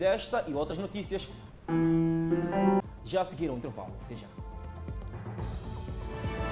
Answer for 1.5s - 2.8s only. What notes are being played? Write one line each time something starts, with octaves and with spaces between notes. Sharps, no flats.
E3
F3
F3
G3
F#3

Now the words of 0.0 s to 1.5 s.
desta e outras notícias